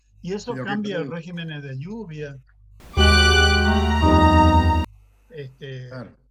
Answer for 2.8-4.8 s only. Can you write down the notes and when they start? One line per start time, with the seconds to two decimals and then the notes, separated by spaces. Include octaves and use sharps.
2.97 D#2 G#3 F#4 G4 D6 F#6
3.67 A3 A#5
4.02 F2 G3 B3 D#4